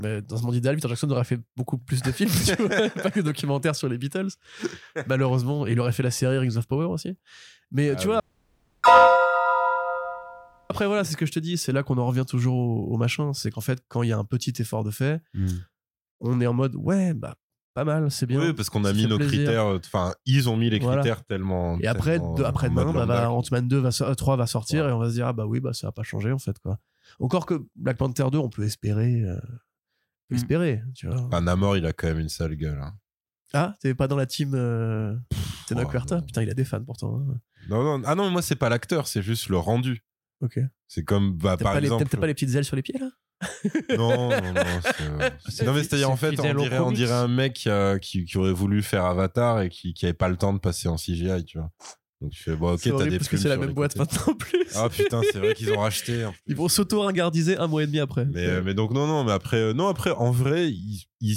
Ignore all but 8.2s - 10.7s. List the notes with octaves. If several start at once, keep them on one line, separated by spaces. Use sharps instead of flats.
C5 F5 A#5 B5 D#6 F6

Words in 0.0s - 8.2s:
mais dans ce monde idéal, Peter Jackson aurait fait beaucoup plus de films, tu vois, pas que documentaires sur les Beatles. Malheureusement, et il aurait fait la série Rings of Power aussi. Mais Ah tu vois, oui.